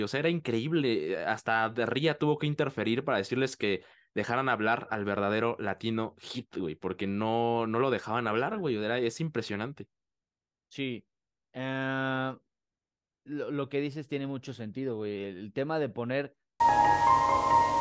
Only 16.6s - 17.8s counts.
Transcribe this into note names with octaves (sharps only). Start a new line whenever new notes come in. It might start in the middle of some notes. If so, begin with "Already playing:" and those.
Already playing: A#5
G#5
A#5
C6
C6
A#5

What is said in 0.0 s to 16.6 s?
O sea, era increíble. Hasta Ria tuvo que interferir para decirles que dejaran hablar al verdadero latino hit, güey. Porque no, no lo dejaban hablar, güey. Era, es impresionante. Sí. Eh, lo, que dices tiene mucho sentido, güey. El, tema de poner